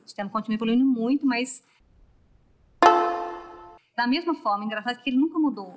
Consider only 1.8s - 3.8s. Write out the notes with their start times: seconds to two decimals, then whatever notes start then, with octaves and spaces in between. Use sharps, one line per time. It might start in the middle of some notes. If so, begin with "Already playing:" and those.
2.82 F4 A4